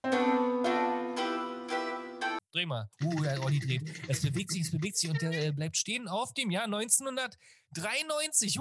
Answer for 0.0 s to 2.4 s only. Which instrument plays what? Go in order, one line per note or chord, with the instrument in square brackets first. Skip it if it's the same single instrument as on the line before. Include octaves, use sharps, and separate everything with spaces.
[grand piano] C4
[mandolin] A3 D4 F#4 [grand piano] B3
[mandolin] A3 D4 F#4 [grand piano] F4
[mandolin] E4 G4 B4 E5
E4 G4 B4 E5
E4 A4 D5 G5